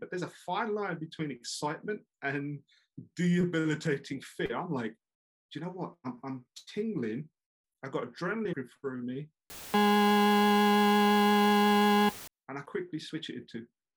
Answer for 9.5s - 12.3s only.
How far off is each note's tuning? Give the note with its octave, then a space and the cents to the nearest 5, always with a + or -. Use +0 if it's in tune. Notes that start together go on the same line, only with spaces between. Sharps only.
G#3 -10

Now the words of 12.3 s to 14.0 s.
And I quickly switch it into,